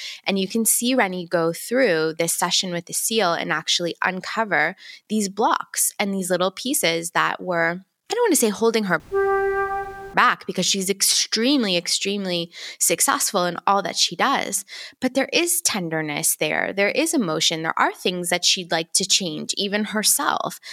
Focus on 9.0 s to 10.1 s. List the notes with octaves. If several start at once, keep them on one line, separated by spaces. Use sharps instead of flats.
G4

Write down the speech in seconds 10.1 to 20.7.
back because she's extremely, extremely successful in all that she does. But there is tenderness there. There is emotion. There are things that she'd like to change, even herself,